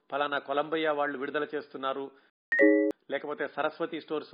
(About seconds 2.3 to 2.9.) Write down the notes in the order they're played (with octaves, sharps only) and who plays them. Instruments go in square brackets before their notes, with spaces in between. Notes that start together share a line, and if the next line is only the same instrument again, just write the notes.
[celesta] A#6
D#4 G#4 C#5 B6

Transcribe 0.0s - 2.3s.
ఫలానా కొలంబయ్య వాళ్ళు విడుదల చేస్తున్నారు